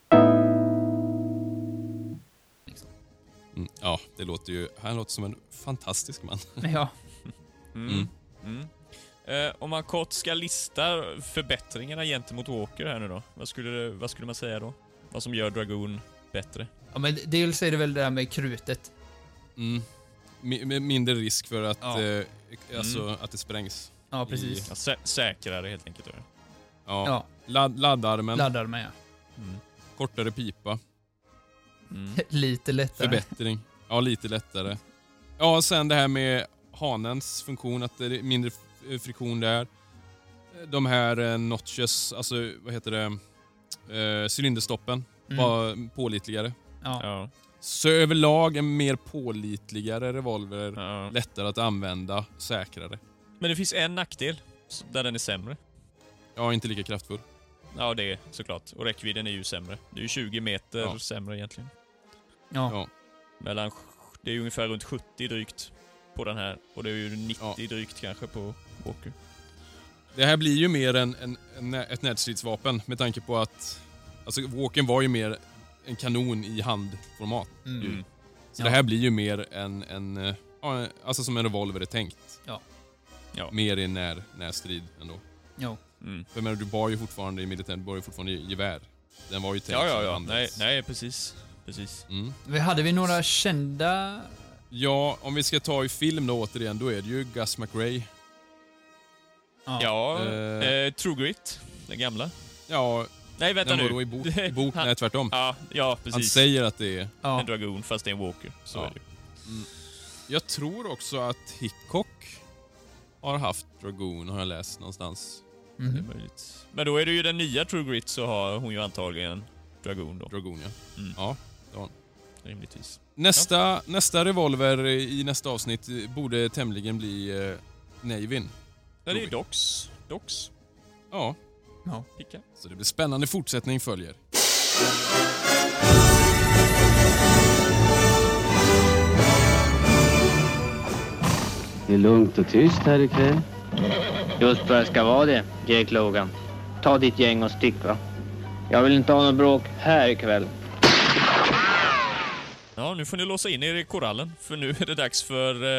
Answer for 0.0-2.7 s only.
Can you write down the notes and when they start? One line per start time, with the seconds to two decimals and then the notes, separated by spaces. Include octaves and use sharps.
0.12 A2 B3 D#4 E4 E5